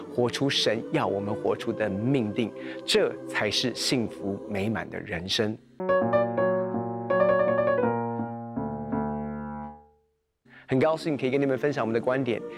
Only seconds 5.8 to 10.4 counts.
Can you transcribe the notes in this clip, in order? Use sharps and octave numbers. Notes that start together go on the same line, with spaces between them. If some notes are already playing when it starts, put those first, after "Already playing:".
Already playing: F#3
C#5
A#2
D5
F#3 C#5
A#2
F#3 C#5
D5
C#5
D5
A#2 C#5
D5
C#5
B4
A#2 A#4
A#2
D2
D2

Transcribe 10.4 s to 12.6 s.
很高兴可以跟你们分享我们的观点，